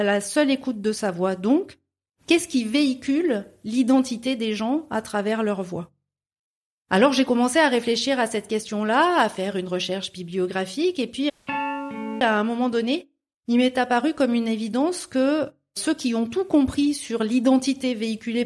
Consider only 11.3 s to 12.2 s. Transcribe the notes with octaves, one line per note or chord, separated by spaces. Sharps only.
C#4 A5
A3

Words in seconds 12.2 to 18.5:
à un moment donné, il m'est apparu comme une évidence que ceux qui ont tout compris sur l'identité véhiculée